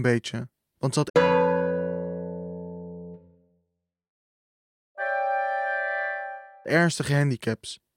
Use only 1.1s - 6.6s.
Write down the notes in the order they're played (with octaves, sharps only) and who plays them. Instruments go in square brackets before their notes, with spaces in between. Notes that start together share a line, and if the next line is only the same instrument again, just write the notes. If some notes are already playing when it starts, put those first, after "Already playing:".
[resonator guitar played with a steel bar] F2 B4 C#5
[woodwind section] C#5 D5 E5 G5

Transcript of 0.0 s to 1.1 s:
beetje, want ze had